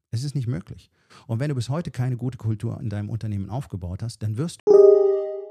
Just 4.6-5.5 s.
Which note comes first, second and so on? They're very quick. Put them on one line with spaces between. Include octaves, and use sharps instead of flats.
G#4 G4 D#5